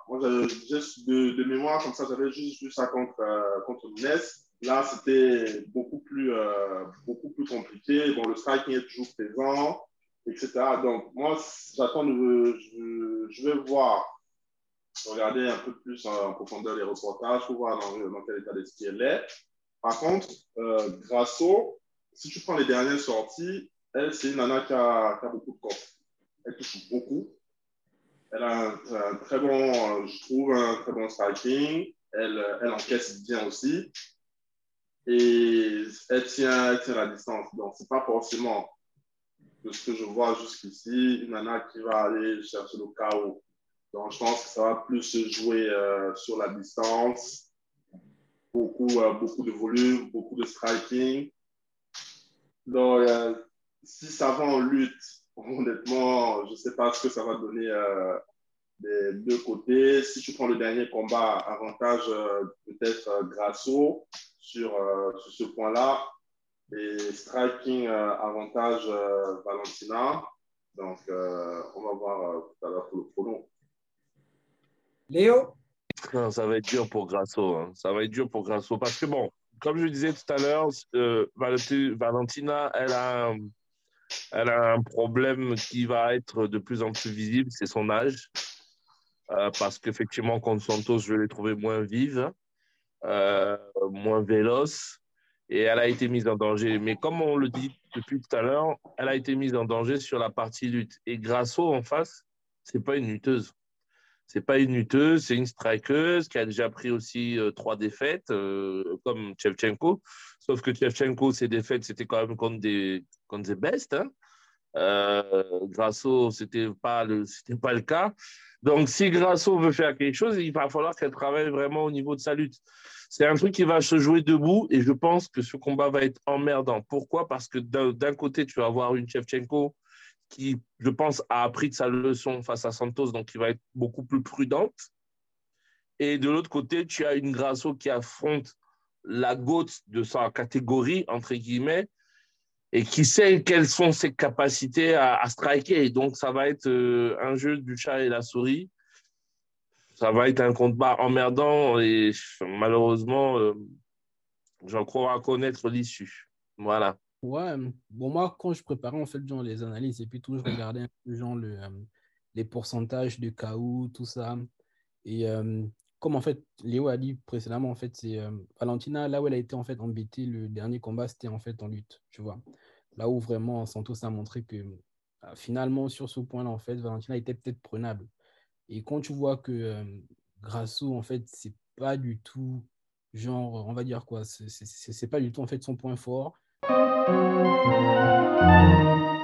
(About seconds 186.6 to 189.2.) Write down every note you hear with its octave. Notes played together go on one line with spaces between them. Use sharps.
C#5
C4 D#5
C4
F#3 C#5
C4
C4 C6
A#2
A#5
C4
F#5
F4
D#4
F2 F#5
A5
D#3 A#5
D#4
D#4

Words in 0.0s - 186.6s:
Moi, juste de, de, mémoire, comme ça, j'avais juste vu ça contre, euh, contre Là, c'était beaucoup plus, euh, beaucoup plus compliqué. Bon, le striking est toujours présent, etc. Donc, moi, j'attends, je, je vais voir, regarder un peu plus en profondeur les reportages pour voir dans, dans quel état d'esprit elle est. Par contre, euh, Grasso, si tu prends les dernières sorties, elle, c'est une nana qui a, qui a beaucoup de corps elle touche beaucoup. Elle a un, très bon, je trouve, un très bon striking. Elle, elle encaisse bien aussi. Et elle tient, elle tient la distance. Donc, c'est pas forcément de ce que je vois jusqu'ici, une nana qui va aller chercher le chaos. Donc, je pense que ça va plus se jouer euh, sur la distance, beaucoup, euh, beaucoup de volume, beaucoup de striking. Donc, euh, si ça va en lutte, honnêtement, je ne sais pas ce que ça va donner des deux côtés. Si tu prends le dernier combat, avantage peut-être Grasso sur, sur ce point-là et striking avantage Valentina. Donc, on va voir tout à l'heure pour le pronom. Léo? Ça va être dur pour Grasso. Hein. Ça va être dur pour Grasso. Parce que, bon, comme je disais tout à l'heure, euh, Valentina, elle a, un, elle a un problème qui va être de plus en plus visible, c'est son âge. Euh, parce qu'effectivement, contre Santos, je l'ai trouvé moins vive, euh, moins véloce, et elle a été mise en danger. Mais comme on le dit depuis tout à l'heure, elle a été mise en danger sur la partie lutte. Et Grasso, en face, c'est pas une lutteuse c'est pas une lutteuse, c'est une strikeuse qui a déjà pris aussi euh, trois défaites, euh, comme Chevchenko. Sauf que Chevchenko, ses défaites, c'était quand même contre des, contre des bestes. Hein. Euh, Grasso, c'était pas c'était pas le cas. Donc, si Grasso veut faire quelque chose, il va falloir qu'elle travaille vraiment au niveau de sa lutte. C'est un truc qui va se jouer debout et je pense que ce combat va être emmerdant. Pourquoi? Parce que d'un côté, tu vas avoir une Chevchenko qui, je pense, a appris de sa leçon face à Santos, donc il va être beaucoup plus prudente. Et de l'autre côté, tu as une Grasso qui affronte la goutte de sa catégorie, entre guillemets, et qui sait quelles sont ses capacités à, striker. Et donc, ça va être euh, un jeu du chat et la souris. Ça va être un combat emmerdant et malheureusement, euh, j'en crois à connaître l'issue. Voilà. Ouais, bon, moi, quand je préparais en fait genre, les analyses et puis tout, je regardais un peu genre, le, euh, les pourcentages de KO, tout ça. Et euh, comme en fait, Léo a dit précédemment, en fait, c'est euh, Valentina, là où elle a été en fait embêtée, le dernier combat, c'était en fait en lutte, tu vois. Là où vraiment Santos a montré que finalement, sur ce point-là, en fait, Valentina était peut-être prenable. Et quand tu vois que Grasso, en fait, c'est pas du tout, genre, on va dire quoi, c'est pas du tout en fait son point fort